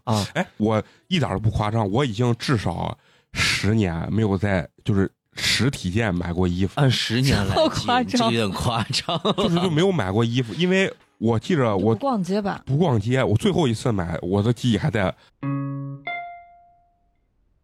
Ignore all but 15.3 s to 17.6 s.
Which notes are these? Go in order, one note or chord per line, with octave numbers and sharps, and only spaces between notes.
C#3
F5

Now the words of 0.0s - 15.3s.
啊，哎，我一点都不夸张，我已经至少十年没有在就是实体店买过衣服，按十年来好计，夸张这个有点夸张。就是就没有买过衣服，因为我记着我逛街吧，不逛街，我最后一次买，我的记忆还在